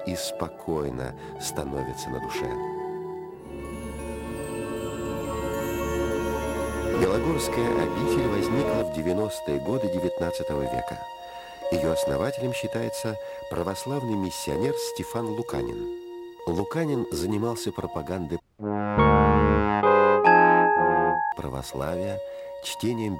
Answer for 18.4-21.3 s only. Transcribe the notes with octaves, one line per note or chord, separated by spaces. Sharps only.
G#2
D2 A#4 C#6
G2 G#4 B4 C5
F3 C4 D#4 G#5 A5 G#6
E2 F3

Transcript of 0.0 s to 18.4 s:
и спокойно становится на душе. Белогорская обитель возникла в 90-е годы XIX века. Ее основателем считается православный миссионер Стефан Луканин. Луканин занимался пропагандой